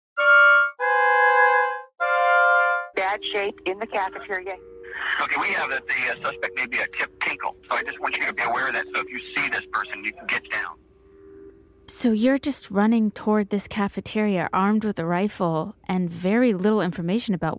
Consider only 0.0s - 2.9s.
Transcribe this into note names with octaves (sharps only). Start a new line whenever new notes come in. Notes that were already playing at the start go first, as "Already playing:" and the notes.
D5 C#6 F6
B4 C5 G#5
C5 D5 F5